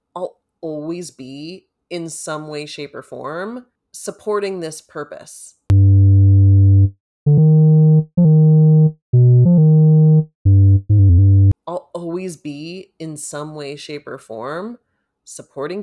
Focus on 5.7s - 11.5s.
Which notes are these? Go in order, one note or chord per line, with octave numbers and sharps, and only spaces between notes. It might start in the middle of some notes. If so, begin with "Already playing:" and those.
Already playing: G2
D3
D#3
F3
D#3
B2
F3
D#3
G2
G#2
G2
F2
G2